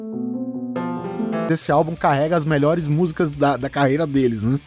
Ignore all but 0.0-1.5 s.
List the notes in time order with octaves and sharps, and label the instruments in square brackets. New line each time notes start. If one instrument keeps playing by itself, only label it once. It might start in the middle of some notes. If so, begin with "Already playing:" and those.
Already playing: [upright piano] A3
B2
C4
B2
[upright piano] B2 [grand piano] F3
[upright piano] E2
[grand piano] G3
[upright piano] A3
[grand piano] E3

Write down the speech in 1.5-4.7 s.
esse álbum carrega as melhores músicas da, da carreira deles, né?